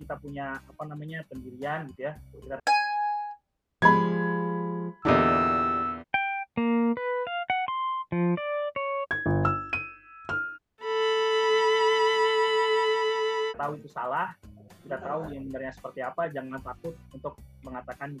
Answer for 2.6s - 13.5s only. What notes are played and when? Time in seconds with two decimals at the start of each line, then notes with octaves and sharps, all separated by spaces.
2.67 G#5
3.82 F3 G3 G#3 B5 G#6
5.05 E2 A#2 D3 E4 G4 D#5 E6
6.14 G5
6.57 A#3
6.97 B4
7.27 F5
7.50 F#5
7.68 C6
8.12 F3
8.37 D5
8.76 C#5
9.11 G#6
9.26 G1
9.45 E6
9.73 D#7
10.29 F6
10.83 A4 B5